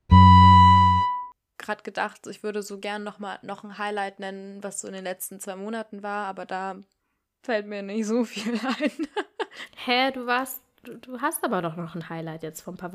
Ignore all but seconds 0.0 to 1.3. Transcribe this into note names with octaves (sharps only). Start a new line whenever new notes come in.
F#2 B5